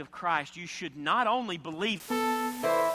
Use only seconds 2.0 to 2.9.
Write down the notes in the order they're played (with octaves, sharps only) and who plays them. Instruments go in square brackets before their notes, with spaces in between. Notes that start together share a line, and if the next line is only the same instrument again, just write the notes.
[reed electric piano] B3 A5 [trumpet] A4
[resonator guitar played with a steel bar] E3 E4 [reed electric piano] A4 B4 D5 [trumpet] C5 [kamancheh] E5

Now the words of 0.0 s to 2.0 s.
of Christ, you should not only believe